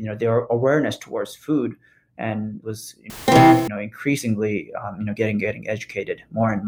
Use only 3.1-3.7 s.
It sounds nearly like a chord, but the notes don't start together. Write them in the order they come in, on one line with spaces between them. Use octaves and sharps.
C4 E3 C3